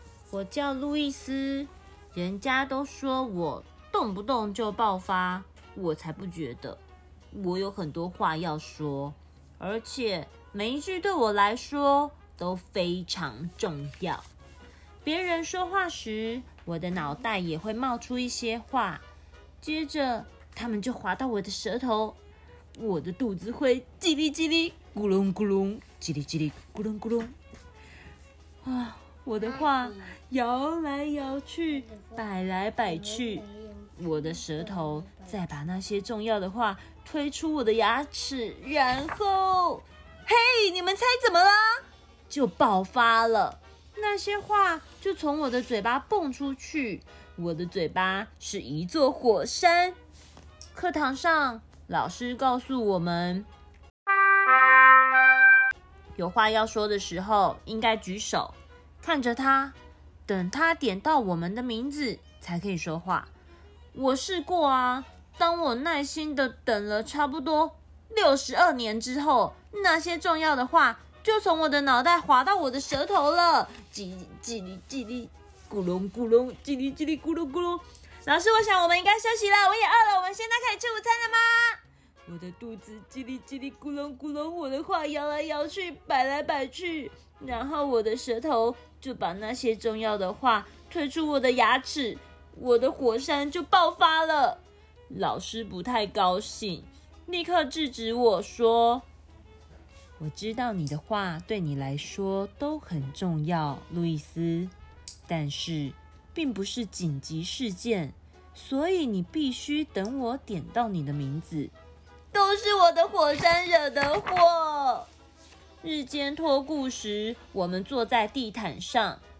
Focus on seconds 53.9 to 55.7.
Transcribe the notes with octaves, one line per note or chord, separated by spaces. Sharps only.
G4
C4
G5